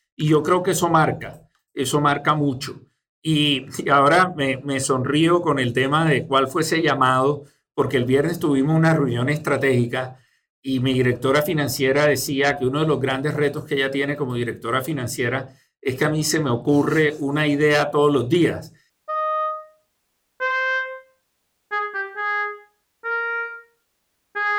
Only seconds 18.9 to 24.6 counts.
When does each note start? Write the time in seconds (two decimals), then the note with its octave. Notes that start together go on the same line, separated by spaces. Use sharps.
19.08 D#5
20.41 C5
21.72 G#4
21.94 G4
22.17 G#4
23.04 A#4
24.36 G#4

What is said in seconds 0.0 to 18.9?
Y yo creo que eso marca, eso marca mucho. Y, ahora me, sonrío con el tema de cuál fue ese llamado, porque el viernes tuvimos una reunión estratégica y mi directora financiera decía que uno de los grandes retos que ella tiene como directora financiera es que a mí se me ocurre una idea todos los días.